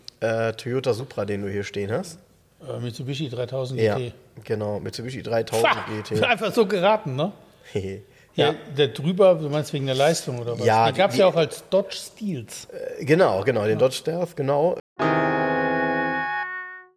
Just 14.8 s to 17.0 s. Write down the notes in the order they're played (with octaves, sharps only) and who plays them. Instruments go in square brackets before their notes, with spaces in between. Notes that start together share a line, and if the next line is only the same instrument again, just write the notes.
[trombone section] E2 E3 C4 [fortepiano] C3 D#3 [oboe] F#4 [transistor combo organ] G#5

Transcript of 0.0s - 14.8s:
äh, Toyota Supra, den du hier stehen hast. Äh, Mitsubishi 3000 Ja, GT. genau. Mitsubishi 3000 Pah, GT. Einfach so geraten, ne? ja, Ja, der drüber, du meinst wegen der Leistung oder was? Ja, die gab es ja auch als Dodge Steels. äh, genau, genau. Den Dodge Stealth, genau.